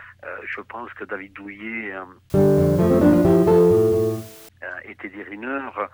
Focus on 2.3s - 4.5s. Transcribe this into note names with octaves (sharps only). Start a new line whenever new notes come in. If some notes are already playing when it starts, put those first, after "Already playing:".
D3 G3
F2
F3 A3
A3 C4
F3 A#3 D4
D4 F4
F3 E4 G4
F3 F4 A4
A2
A2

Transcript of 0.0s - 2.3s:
je pense que David Douillet